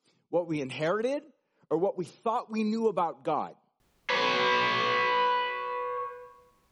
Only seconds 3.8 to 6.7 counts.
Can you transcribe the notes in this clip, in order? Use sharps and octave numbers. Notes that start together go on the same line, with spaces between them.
B4 C#5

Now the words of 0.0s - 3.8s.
what we inherited, or what we thought we knew about God